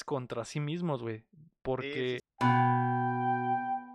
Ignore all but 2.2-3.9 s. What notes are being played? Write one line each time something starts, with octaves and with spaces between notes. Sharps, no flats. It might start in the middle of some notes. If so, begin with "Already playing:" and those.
B2 G5